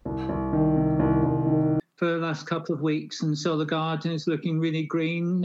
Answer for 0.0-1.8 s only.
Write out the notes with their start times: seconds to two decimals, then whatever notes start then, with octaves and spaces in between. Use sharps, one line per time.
0.05 C2
0.29 C2
0.53 D#3
0.76 C3
0.99 C2
1.23 C2
1.46 D#3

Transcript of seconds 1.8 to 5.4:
for the last couple of weeks, and so the garden is looking really green.